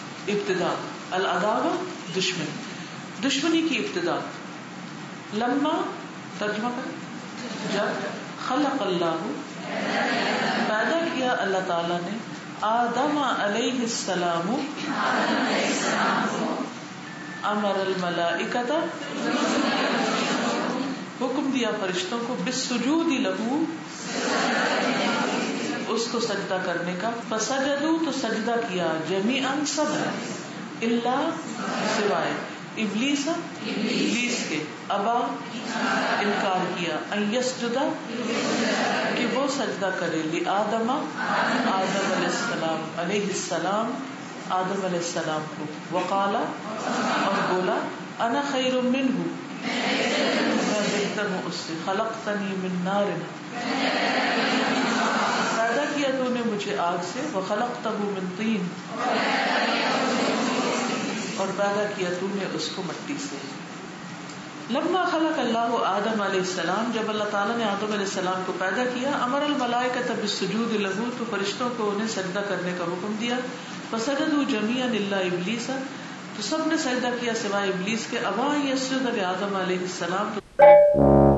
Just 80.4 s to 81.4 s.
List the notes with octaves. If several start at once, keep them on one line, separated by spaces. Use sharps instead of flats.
C#5 D5 G#5
C#2